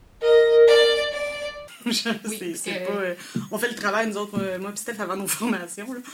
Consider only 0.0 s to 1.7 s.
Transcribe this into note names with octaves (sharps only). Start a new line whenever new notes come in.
A#4 D#5
A#4 D5
D5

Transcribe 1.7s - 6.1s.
Oui, c'est- que- pas, euh, on fait le travail, nous autres, euh, moi et Steph, avant nos formations.